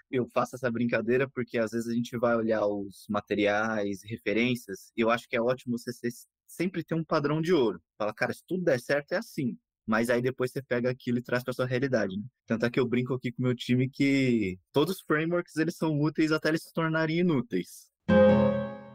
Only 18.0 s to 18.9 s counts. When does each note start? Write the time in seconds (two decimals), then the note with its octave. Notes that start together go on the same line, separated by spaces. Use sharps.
18.08 G#3 C5
18.28 C3 C#5